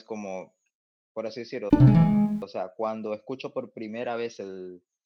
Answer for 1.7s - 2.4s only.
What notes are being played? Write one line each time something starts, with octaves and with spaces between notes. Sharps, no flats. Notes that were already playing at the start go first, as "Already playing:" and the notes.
D4
C3
G#3
E3
G#3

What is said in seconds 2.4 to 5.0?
O sea, cuando escucho por primera vez el,